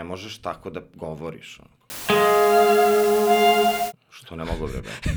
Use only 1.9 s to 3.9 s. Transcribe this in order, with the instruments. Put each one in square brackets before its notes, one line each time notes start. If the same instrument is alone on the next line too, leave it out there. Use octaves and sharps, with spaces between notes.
[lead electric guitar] G#3 [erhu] F5
[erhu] F5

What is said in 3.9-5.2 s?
Što ne mogu, bre,